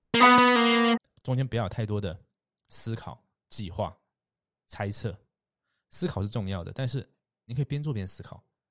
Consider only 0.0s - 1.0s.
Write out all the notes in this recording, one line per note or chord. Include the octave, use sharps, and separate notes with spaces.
A#3
B3 B4 F#5 B5 D#6
B3
A#3